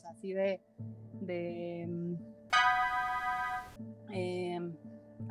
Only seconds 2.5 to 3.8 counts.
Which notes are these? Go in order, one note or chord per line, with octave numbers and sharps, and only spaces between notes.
F#5 B5 D#6 G6 G#6 B6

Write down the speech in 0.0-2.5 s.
sea, así de, de mm,